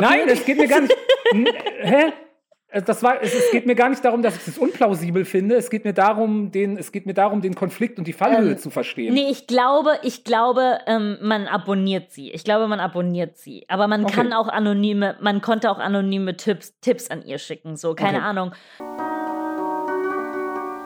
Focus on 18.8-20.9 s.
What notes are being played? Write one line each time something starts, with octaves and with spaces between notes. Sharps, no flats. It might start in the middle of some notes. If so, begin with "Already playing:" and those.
Already playing: A#3 D4 F#4
F#3 D#4
D4 D#4
F#3
D4 F#4
F#4
G4
A#3
F#4
F#3
G4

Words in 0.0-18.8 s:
Nein, es geht mir gar nicht. Hä? Das war, es, es, geht mir gar nicht darum, dass ich es unplausibel finde. Es geht mir darum, den, es geht mir darum, den Konflikt und die Fallhöhe ähm, zu verstehen. Nee, ich glaube, ich glaube, ähm, man abonniert sie. Ich glaube, man abonniert sie. Aber man okay. kann auch anonyme, man konnte auch anonyme Tipps, Tipps an ihr schicken. So, keine okay. Ahnung.